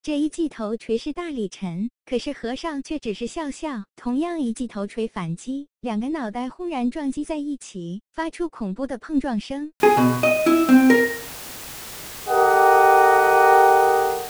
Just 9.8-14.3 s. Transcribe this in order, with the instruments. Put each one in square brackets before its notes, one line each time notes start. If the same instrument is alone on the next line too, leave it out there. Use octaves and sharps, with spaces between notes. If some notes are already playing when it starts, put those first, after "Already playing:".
[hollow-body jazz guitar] G#4
B2
D#5
E4
C4
A#4
[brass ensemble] G4 A4 A#4 D#5 F#5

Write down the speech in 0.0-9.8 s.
这一记头锤是大力沉，可是和尚却只是笑笑，同样一记头锤反击，两个脑袋轰然撞击在一起，发出恐怖的碰撞声。